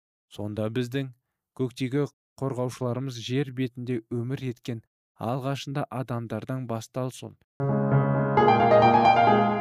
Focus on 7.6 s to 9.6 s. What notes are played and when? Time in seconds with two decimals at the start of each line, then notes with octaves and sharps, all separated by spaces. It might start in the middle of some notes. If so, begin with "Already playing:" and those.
Already playing: C#3
7.69 G#3
7.92 C#3
8.15 G#3
8.37 A#2 G#4
8.48 G5
8.60 A#2 F5
8.71 D#5
8.82 A#2 G5
8.94 G#5
9.05 A#2 G5
9.16 F5
9.27 G#3 G#4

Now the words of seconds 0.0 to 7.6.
Сонда біздің көктегі қорғаушыларымыз жер бетінде өмір еткен алғашында адамдардан басталсын.